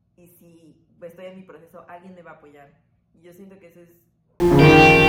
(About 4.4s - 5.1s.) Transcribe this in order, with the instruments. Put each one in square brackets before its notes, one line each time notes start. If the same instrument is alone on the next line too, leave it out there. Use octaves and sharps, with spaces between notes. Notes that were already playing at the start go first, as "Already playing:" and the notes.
Already playing: [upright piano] F3
C#3
[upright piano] D#3 [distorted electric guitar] G4